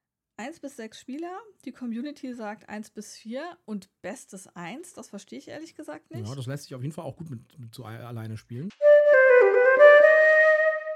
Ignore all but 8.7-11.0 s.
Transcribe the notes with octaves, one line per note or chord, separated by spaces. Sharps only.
D5
D5
C5
B4
G4
B4
C5
D5
D#5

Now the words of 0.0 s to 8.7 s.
1 bis 6 Spieler, die Community sagt 1 bis 4 und bestes 1, das verstehe ich ehrlich gesagt nicht. Ja, das lässt sich auf jeden Fall auch gut mit, mit so alleine spielen.